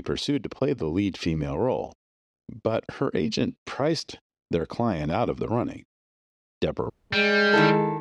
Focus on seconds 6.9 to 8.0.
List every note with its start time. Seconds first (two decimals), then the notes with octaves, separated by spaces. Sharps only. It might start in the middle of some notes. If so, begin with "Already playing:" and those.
7.13 G3 G#3
7.53 D#3 E4 A4